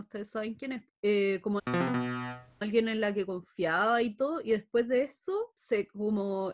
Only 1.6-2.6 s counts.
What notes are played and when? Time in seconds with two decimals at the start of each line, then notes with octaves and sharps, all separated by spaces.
1.67 B2
1.74 F3
1.80 C3
1.87 B3
1.94 B2